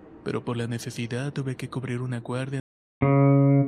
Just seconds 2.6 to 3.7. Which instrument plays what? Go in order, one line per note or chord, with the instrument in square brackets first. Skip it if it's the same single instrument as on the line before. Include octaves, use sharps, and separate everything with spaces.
[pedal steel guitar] C#3